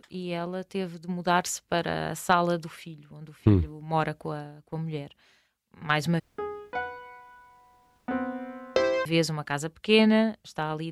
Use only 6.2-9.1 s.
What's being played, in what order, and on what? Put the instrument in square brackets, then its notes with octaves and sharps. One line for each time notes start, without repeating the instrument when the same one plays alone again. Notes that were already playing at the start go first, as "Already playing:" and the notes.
[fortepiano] G#4
B4 F#5
B3 C4
[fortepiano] E4 G4 E5 [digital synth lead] C5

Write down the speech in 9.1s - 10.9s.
vez, uma casa pequena, está ali